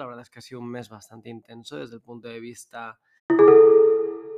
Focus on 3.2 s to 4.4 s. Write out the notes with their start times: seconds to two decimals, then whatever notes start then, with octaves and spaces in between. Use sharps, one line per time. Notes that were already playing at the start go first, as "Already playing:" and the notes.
3.30 E4
3.39 G#4
3.48 A4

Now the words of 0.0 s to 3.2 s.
La verdad es que ha sido un mes bastante intenso desde el punto de vista